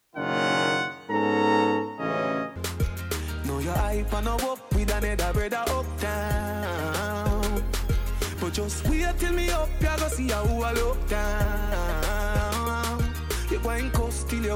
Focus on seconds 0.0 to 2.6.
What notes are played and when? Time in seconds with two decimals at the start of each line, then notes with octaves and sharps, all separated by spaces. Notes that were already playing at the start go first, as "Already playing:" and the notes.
0.16 F#1 A#2 D#3 C#4 F4 F#5
1.10 G#2 B3 C#4 A4 A#5
1.99 A1 D2 C#3 E3 C#4 D#5